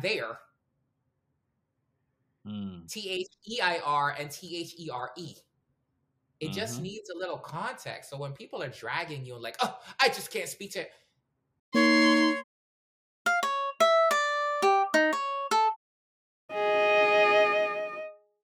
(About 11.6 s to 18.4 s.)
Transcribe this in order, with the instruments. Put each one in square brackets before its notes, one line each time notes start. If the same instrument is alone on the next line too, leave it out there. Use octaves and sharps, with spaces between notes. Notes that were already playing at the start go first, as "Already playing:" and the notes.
[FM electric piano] A#3 [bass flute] D#4 [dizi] C#5 [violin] C6
[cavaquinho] F5
C#5
E5
D5
G4
D#4
C#5
A4
[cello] G#4 [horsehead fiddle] D#5